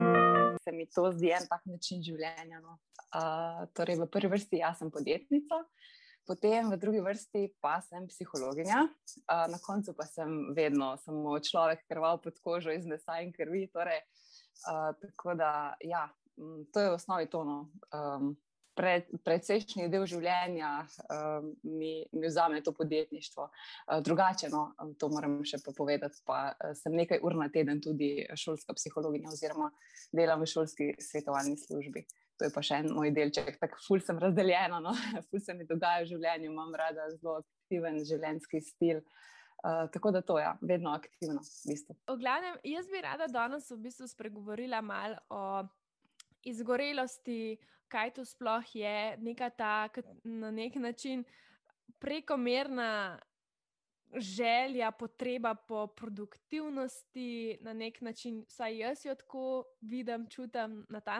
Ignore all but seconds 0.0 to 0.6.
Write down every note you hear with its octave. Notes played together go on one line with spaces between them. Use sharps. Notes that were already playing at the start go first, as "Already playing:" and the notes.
Already playing: F3 A#3
D#5
D5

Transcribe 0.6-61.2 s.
se mi to zdi en tak način življenja. No. Uh, torej, v prvi vrsti jaz sem podjetnica, potem v drugi vrsti pa sem psihologinja, uh, na koncu pa sem vedno samo človek, krval pod kožo iz mesa in krvi. Torej, uh, tako da, ja, to je v osnovi tono. Um, pre, Precejšnji del življenja um, mi, mi vzame to podjetništvo. Uh, drugače, no, to moram še povedati. Pa uh, sem nekaj ur na teden tudi šolska psihologinja, oziroma delam v šolski svetovalni službi. To je pa še en moj delček, tako ful sem razdeljena, no? ful se mi dogaja v življenju, imam rada zelo aktiven življenjski stil. Uh, tako da to je ja, vedno aktivno. V bistvu. glavnem, jaz bi rada danes v bistvu spregovorila malo o izgorelosti, kaj to sploh je, neka ta na nek način prekomerna želja, potreba po produktivnosti, na nek način, vsaj jaz jo tako vidim, čutim na ta